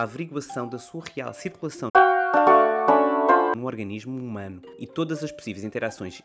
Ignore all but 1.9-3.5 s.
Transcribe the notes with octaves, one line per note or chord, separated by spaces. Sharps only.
F#4 F5 G5
D4 F5
A3 F#4 D5 C#6
A3 C#4 D4 B5
F4 C5 B5